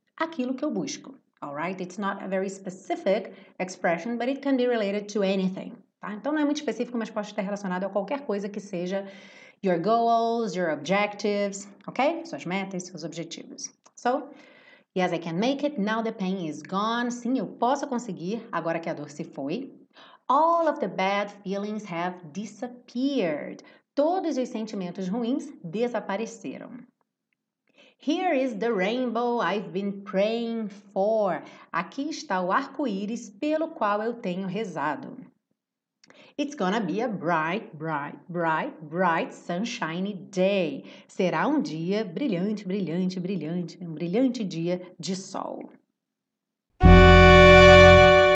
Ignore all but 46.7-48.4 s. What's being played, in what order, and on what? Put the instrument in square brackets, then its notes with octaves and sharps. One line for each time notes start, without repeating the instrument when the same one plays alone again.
[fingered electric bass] F1 F2 [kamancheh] F#4 D5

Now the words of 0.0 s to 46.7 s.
Aquilo que eu busco. Alright? It's not a very specific expression, but it can be related to anything. Tá? Então não é muito específico, mas pode estar relacionado a qualquer coisa que seja your goals, your objectives, ok? Suas metas, seus objetivos. So, yes, I can make it. Now the pain is gone. Sim, eu posso conseguir agora que a dor se foi. All of the bad feelings have disappeared. Todos os sentimentos ruins desapareceram. Here is the rainbow I've been praying for. Aqui está o arco-íris pelo qual eu tenho rezado. It's gonna be a bright, bright, bright, bright, sunshiny day. Será um dia brilhante, brilhante, brilhante, um brilhante dia de sol.